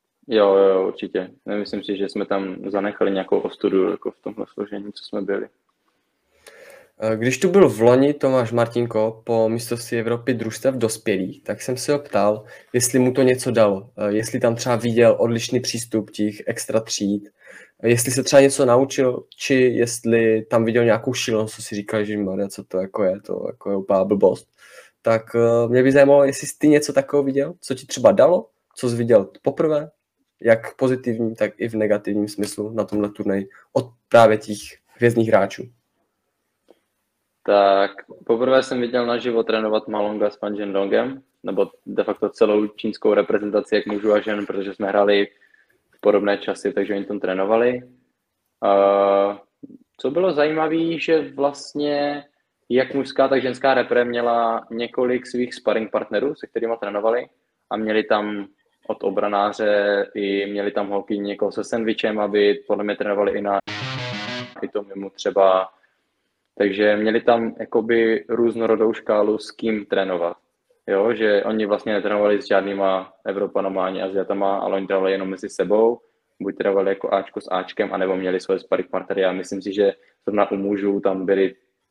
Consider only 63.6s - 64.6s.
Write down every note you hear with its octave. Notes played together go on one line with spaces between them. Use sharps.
G#2
C3
B2
G#2
B2